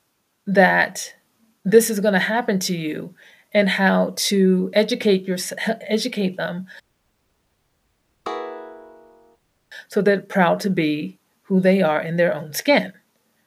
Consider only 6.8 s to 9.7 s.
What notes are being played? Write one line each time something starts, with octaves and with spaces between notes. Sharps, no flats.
A#3 E4 F#4 G#4 B4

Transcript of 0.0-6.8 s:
that this is going to happen to you and how to educate your educate them